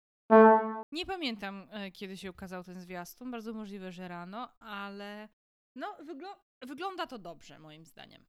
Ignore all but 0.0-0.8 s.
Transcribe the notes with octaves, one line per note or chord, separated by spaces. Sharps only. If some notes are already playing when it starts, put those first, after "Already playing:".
A3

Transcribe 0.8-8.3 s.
Nie pamiętam, e, kiedy się ukazał ten zwiastun. Bardzo możliwe, że rano, ale no, wygl wygląda to dobrze, moim zdaniem.